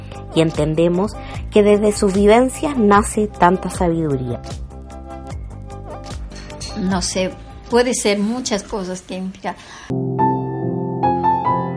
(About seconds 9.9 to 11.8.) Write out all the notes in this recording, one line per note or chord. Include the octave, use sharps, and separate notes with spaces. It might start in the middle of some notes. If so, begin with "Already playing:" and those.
Already playing: C2 C3 F3
C2 A5
C3 F3
F2 G#5
A5
C3 F3 B5